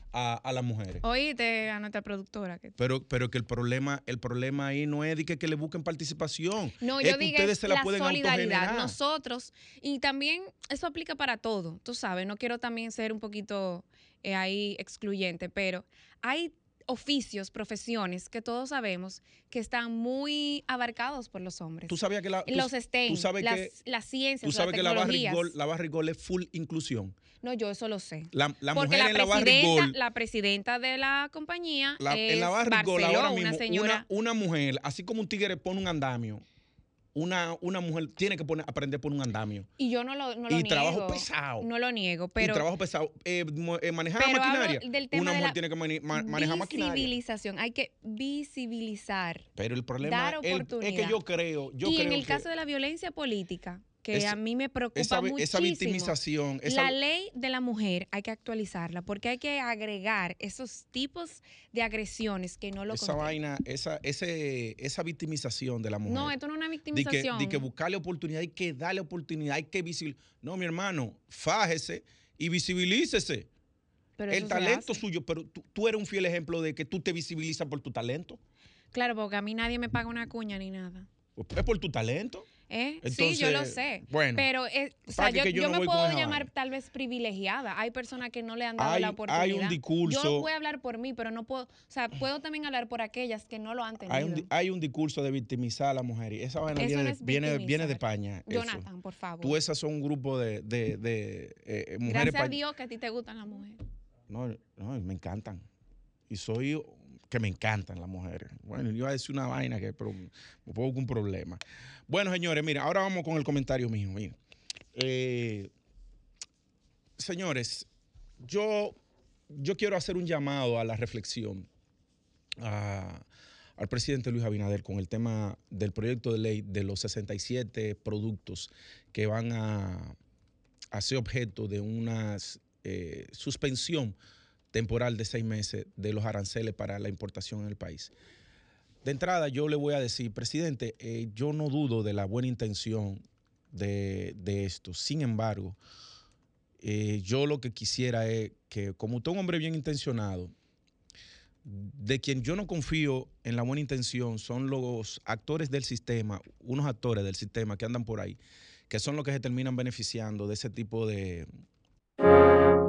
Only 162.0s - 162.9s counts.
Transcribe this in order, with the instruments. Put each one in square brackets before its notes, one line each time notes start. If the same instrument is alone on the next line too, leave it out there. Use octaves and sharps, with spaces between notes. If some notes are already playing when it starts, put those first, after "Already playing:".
[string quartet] F2 C#3 F3 G#3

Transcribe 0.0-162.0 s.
a, a las mujeres? Oíste a nuestra productora. Que... Pero, pero que el problema, el problema ahí no es de que, que le busquen participación. No, es yo que digo ustedes es se la, la pueden solidaridad. Nosotros, y también eso aplica para todo, tú sabes, no quiero también ser un poquito eh, ahí excluyente, pero hay oficios, profesiones que todos sabemos que están muy abarcados por los hombres. Tú sabías que la, tú- los STEM, tú sabes las, que, las ciencias, tú sabes las que la tecnologías. barrigol, la barrigol es full inclusión. No, yo eso lo sé. La, la Porque mujer la en la presidenta, barrigol, la presidenta de la compañía la- es en la barrigol ahora mismo, una señora. una, una mujer, así como un tigre pone un andamio, una, una mujer tiene que poner, aprender por un andamio. y yo no lo, no lo y niego. trabajo pesado. No lo niego, pero y trabajo pesado. Eh, eh, manejar Pero maquinaria. del tema una mujer tiene que mane- ma- manejar maquinaria. Visibilización, hay que visibilizar. Pero el problema Dar es oportunidad. que yo creo, yo y en creo el que caso de la violencia política, que a mí me preocupa esa, muchísimo. esa victimización, esa- La ley de la mujer hay que actualizarla porque hay que agregar esos tipos de agresiones que no lo esa vaina, esa, ese, esa victimización de la mujer. No, esto no es una de que, victimización. de que buscarle oportunidad, hay que darle oportunidad, hay que visibilizar. No, mi hermano, fájese y visibilícese. Pero el talento suyo, pero tú, tú eres un fiel ejemplo de que tú te visibilizas por tu talento. Claro, porque a mí nadie me paga una cuña ni nada. Es por tu talento. ¿Eh? Entonces, sí, yo lo sé. bueno, pero eh, o sea, yo, que yo yo no me puedo llamar vaina. tal vez privilegiada. Hay personas que no le han dado Hay- la hay oportunidad. un discurso- Yo voy a hablar por mí, pero no puedo, o sea, puedo también hablar por aquellas que no lo han tenido. Hay un, di- hay un discurso de victimizar a la mujer y esa vaina Eso viene, no de- es viene, victimizar. viene de España. eso. Jonathan, por favor. Tú esas son un grupo de, de- de, eh, mujeres. Gracias a Dios que a ti te gustan las mujeres. No, no, me encantan. Y soy que me encantan las mujeres. Bueno, yo iba a decir una vaina que pero me pongo un problema. Bueno, señores, mira, ahora vamos con el comentario mío. Mira. Eh, señores, yo, yo quiero hacer un llamado a la reflexión a- al presidente Luis Abinader con el tema del proyecto de ley de los 67 productos que van a, a ser objeto de una eh, suspensión temporal de seis meses de los aranceles para la importación en el país. De entrada, yo le voy a decir, presidente, eh, yo no dudo de la buena intención de, esto. Sin embargo, eh, yo lo que quisiera es que, como usted es un hombre bien intencionado, de quien yo no confío en la buena intención son los actores del sistema, unos actores del sistema que andan por ahí, que son los que se terminan beneficiando de ese tipo de